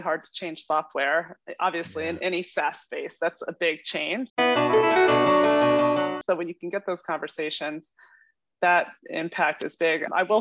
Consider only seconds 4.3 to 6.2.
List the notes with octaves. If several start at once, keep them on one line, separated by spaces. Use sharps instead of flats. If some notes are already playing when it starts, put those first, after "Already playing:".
B3 E4
B2 D4
E4 A4
E4
A3
F#4
B2 D4
F#3
A3
B2
B2
F#3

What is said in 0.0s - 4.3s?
hard to change software. Obviously, yeah. in any SaaS space, that's a big change.